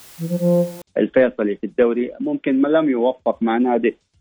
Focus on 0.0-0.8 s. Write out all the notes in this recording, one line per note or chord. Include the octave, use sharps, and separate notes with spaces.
E3
F3
F3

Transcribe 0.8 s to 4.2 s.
الفيصلي في الدوري. ممكن ما لم يوفق مع نادي